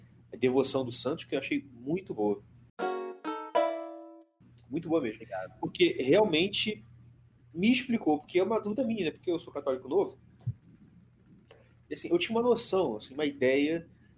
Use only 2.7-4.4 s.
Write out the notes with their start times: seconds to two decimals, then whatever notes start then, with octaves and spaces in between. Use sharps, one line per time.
2.79 A#3 B3 C#4 F#4 G#4
3.25 D#4 A4
3.55 E4 D5 E5 F5 B5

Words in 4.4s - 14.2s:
Muito boa mesmo. Obrigado. Porque realmente me explicou, porque é uma dúvida minha, né? Porque eu sou católico novo. E, assim, eu tinha uma noção, assim, uma ideia